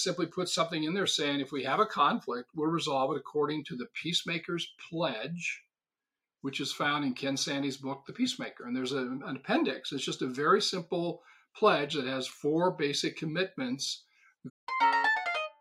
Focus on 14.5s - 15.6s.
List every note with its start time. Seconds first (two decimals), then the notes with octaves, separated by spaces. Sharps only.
14.68 C6
14.80 C#4 A4 A#5
14.92 A#5
15.04 A5
15.16 F#5
15.26 F5
15.35 D#5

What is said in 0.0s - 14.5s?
simply put something in there saying if we have a conflict, we'll resolve it according to the Peacemaker's Pledge, which is found in Ken Sande's book, The Peacemaker. And there's a, an appendix. It's just a very simple pledge that has four basic commitments. We